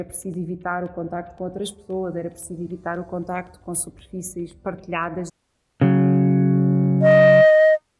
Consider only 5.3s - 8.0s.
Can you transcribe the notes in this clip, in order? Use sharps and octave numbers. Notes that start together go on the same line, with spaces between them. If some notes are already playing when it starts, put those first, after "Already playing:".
C#3 F#3
D#5